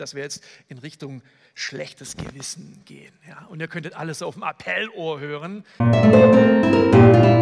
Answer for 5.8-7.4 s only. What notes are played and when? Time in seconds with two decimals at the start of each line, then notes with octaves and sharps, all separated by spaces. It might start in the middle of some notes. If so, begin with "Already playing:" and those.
Already playing: A#2
5.93 E5
6.03 A3
6.13 C5
6.33 C4 A#4
6.63 E4
6.73 A#4
6.93 A#2 G4
7.14 F4
7.23 E4